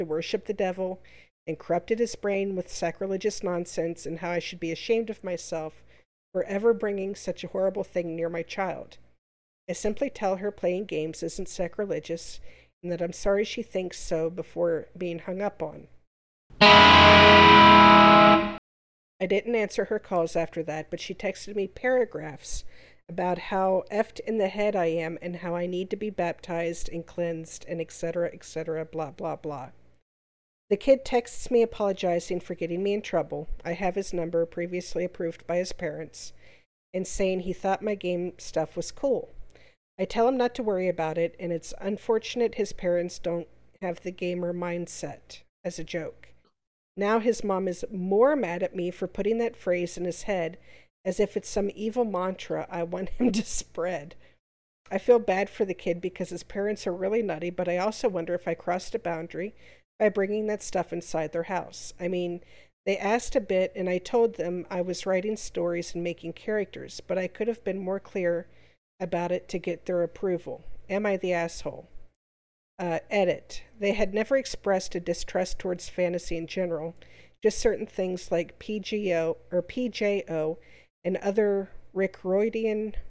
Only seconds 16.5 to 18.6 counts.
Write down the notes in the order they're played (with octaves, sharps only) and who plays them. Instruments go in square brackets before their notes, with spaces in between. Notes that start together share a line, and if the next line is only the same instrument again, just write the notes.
[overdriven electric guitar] G#3 E4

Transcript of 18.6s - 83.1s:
I didn't answer her calls after that, but she texted me paragraphs about how effed in the head I am and how I need to be baptized and cleansed and etc. etc. blah blah blah. The kid texts me apologizing for getting me in trouble. I have his number previously approved by his parents and saying he thought my game stuff was cool. I tell him not to worry about it and it's unfortunate his parents don't have the gamer mindset as a joke. Now his mom is more mad at me for putting that phrase in his head as if it's some evil mantra I want him to spread. I feel bad for the kid because his parents are really nutty, but I also wonder if I crossed a boundary by bringing that stuff inside their house. I mean, they asked a bit, and I told them I was writing stories and making characters, but I could have been more clear about it to get their approval. Am I the asshole? Uh, edit. They had never expressed a distrust towards fantasy in general, just certain things like PGO or PJO and other Rick Rickroydian